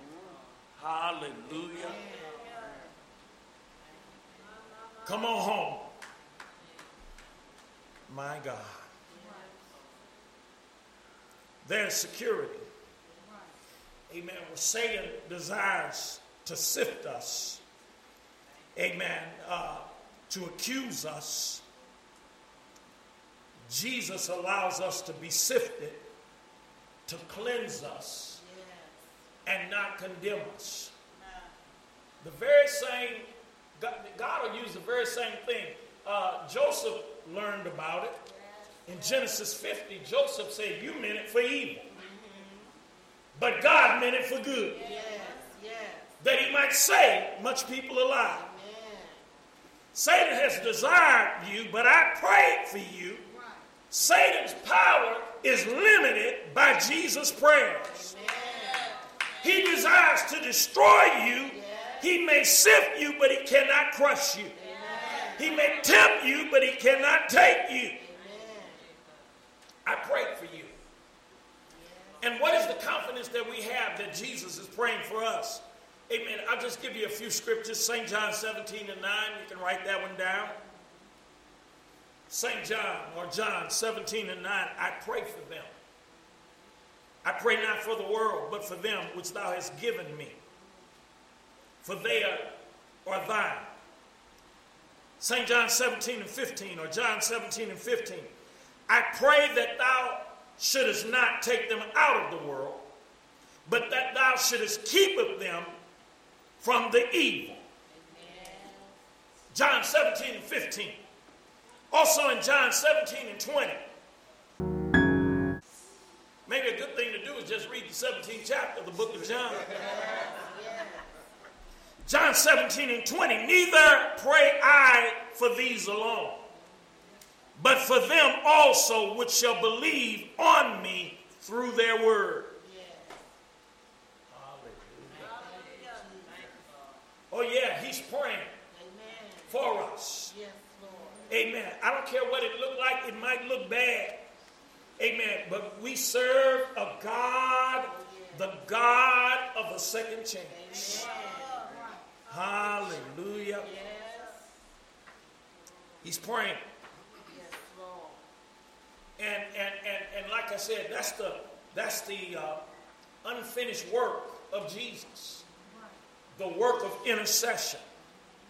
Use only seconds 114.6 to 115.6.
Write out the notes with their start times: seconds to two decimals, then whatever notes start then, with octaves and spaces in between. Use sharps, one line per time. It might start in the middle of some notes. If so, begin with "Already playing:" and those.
Already playing: D#2 D#3 F#3
114.93 G#1 F#2 C#3 F#3 G#6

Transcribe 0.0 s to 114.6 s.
Hallelujah. Come on home. My God. There's security. Amen. Well, Satan desires to sift us. Amen. Uh, to accuse us. Jesus allows us to be sifted to cleanse us and not condemn us. The very same, God, God will use the very same thing. Uh, Joseph learned about it. In Genesis 50, Joseph said, You meant it for evil. But God meant it for good. Yes, yes. That he might save much people alive. Satan has desired you, but I prayed for you. Right. Satan's power is limited by Jesus' prayers. He desires to destroy you. He may sift you, but he cannot crush you. He may tempt you, but he cannot take you. I prayed for you. And what is the confidence that we have that Jesus is praying for us? Amen. I'll just give you a few scriptures. St. John 17 and 9. You can write that one down. St. John or John 17 and 9. I pray for them. I pray not for the world, but for them which thou hast given me. For they are, thine. St. John 17 and 15, or John 17 and 15. I pray that thou shouldest not take them out of the world, but that thou shouldest keep them from the evil. John 17 and 15. Also in John 17 and 20.